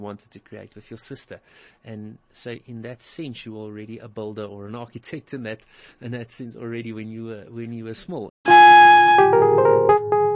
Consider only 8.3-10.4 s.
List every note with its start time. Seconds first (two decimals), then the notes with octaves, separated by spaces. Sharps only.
8.48 F4 G#5
9.18 G4
9.33 A#4
9.42 G#4
9.58 C5
9.65 A#4
9.89 G#4
10.12 G#4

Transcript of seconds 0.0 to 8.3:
wanted to create with your sister. And so, in that sense, you were already a builder or an architect in that in that sense already when you were when you were small.